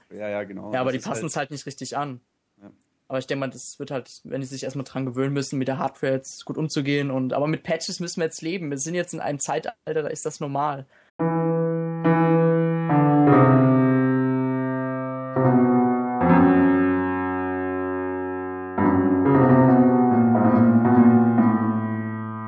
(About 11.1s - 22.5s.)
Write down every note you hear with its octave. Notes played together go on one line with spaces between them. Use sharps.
E3
E3
D3
C#3
C3
C3
B2
F2
F#2
G2
F#2
C#3
C3
B2
C3
B2
A#2
G#2
A2
A#2
B2
A#2
A2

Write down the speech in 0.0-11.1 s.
Ja, ja, genau. Ja, aber die Das passen halt- es halt nicht richtig an. Ja. Aber ich denke mal, das wird halt, wenn die sich erstmal dran gewöhnen müssen, mit der Hardware jetzt gut umzugehen und aber mit Patches müssen wir jetzt leben. Wir sind jetzt in einem Zeitalter, da ist das normal.